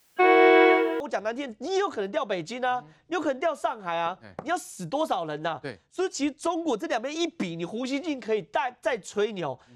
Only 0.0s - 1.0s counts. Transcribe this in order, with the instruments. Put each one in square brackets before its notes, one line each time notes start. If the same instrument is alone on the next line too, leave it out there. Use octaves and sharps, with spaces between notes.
[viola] E4 A#4 [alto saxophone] F#4